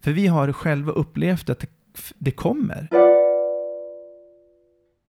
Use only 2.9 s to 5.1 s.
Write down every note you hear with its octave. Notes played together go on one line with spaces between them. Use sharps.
F4 B4 D5 F#5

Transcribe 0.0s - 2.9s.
För vi har själva upplevt att det, det kommer.